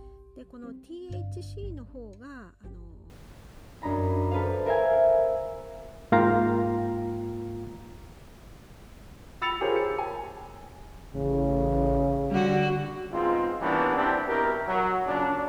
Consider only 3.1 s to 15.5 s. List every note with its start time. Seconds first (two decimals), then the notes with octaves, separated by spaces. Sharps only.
3.82 F#2 D4 D#4 A#5 B5
4.31 A4 B4 C5 F5
4.66 A#4 C5 E5 F5 G#5
6.12 G#2 A#3 F4 F5 G5 A#5
9.42 B5 E6 A6 C#7 F7
9.61 F4 G4 G#4 A#4 C5 C#5
9.76 C#7
9.99 G#5
11.14 A1 C#3
12.31 D3 G3 F#4
13.12 G#2 G#3 B3 C4 F4
13.60 E3 G3 A#3 B3 C#4 D4
13.95 C4 D4 E4 G4
14.27 B2 E4 G4 A#4
14.66 F#3
15.05 A#2 C#3 C#4 D4